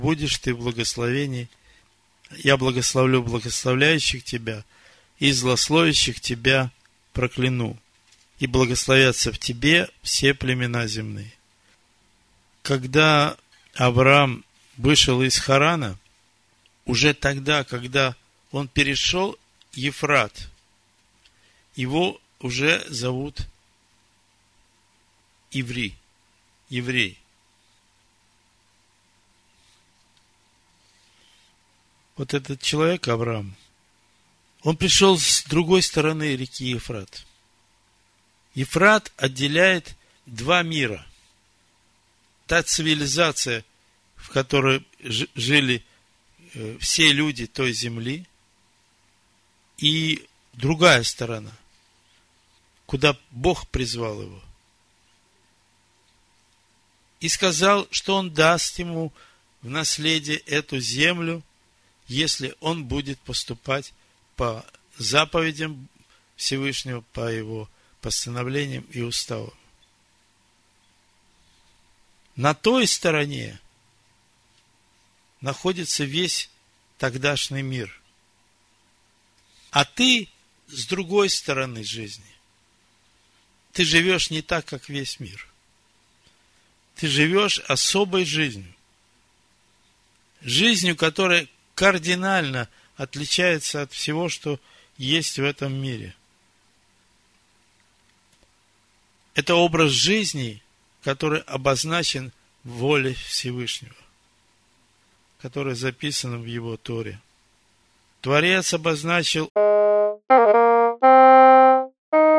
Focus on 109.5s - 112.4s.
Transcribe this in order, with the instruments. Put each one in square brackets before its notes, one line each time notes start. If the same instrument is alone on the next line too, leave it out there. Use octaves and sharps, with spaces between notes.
[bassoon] G#3
C4
A#3
G#3
A#3
C4
D#4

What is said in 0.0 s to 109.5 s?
будешь ты в благословении. Я благословлю благословляющих тебя, и злословящих тебя прокляну, и благословятся в тебе все племена земные. Когда Авраам вышел из Харана, уже тогда, когда он перешел Ефрат, его уже зовут Иври, еврей. Вот этот человек, Авраам, он пришел с другой стороны реки Ефрат. Ефрат отделяет два мира. Та цивилизация, в которой жили Э, все люди той земли, и другая сторона, куда Бог призвал его. И сказал, что он даст ему в наследие эту землю, если он будет поступать по заповедям Всевышнего, по его постановлениям и уставам. На той стороне находится весь тогдашний мир. А ты с другой стороны жизни. Ты живешь не так, как весь мир. Ты живешь особой жизнью. Жизнью, которая кардинально отличается от всего, что есть в этом мире. Это образ жизни, который обозначен волей Всевышнего который записан в его Торе. Творец обозначил